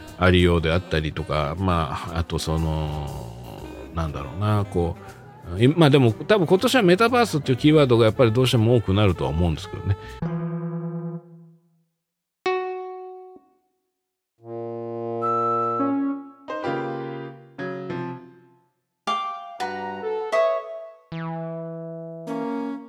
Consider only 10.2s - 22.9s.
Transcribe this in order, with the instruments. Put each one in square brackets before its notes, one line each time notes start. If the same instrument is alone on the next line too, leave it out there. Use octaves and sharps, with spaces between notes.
[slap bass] E3 F3
[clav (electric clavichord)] F#4
[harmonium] A#2
[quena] E6
[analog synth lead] C#4
[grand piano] D#4 C5
C#3 A#3 F4 G4 B4
C#3 F#3 G#6
C3 F3
[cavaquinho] F5 G5 D6
[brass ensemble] G2 A#5 [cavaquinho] F#4 B4
[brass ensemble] A4
[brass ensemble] B4 C#5 [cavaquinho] E5 C#6 D#6
[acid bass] E3
[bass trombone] A#3 [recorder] C#4